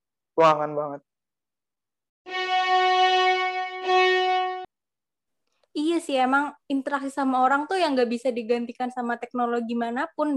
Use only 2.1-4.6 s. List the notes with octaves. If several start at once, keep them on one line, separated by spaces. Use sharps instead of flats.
F#4
F#4